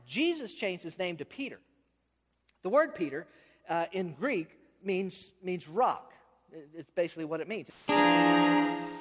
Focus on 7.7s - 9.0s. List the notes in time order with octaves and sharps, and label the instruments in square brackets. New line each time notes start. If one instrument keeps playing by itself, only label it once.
[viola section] E3 F3 A#5 [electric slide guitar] D4 [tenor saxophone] G#4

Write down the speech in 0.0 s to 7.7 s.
Jesus changed his name to Peter. The word Peter uh, in Greek means, means rock. It's basically what it means.